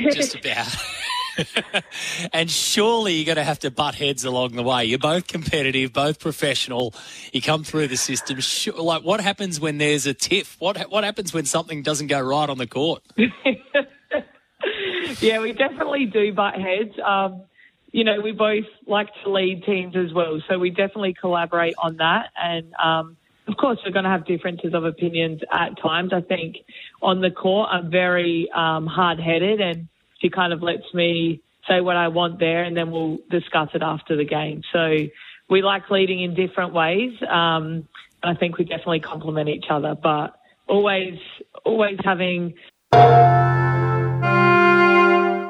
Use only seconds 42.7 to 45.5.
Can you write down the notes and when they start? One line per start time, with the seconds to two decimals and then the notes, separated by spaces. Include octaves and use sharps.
42.93 F2 C3 E4 A4 A#4 F5
44.23 G3 F4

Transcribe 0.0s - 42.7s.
Just about. and surely you're going to have to butt heads along the way. You're both competitive, both professional. You come through the system. Like, what happens when there's a tiff? What what happens when something doesn't go right on the court? yeah, we definitely do butt heads. Um, you know, we both like to lead teams as well, so we definitely collaborate on that. And um, of course, we're going to have differences of opinions at times. I think on the court, I'm very um, hard headed and she kind of lets me say what I want there, and then we'll discuss it after the game. So we like leading in different ways. Um, I think we definitely complement each other, but always, always having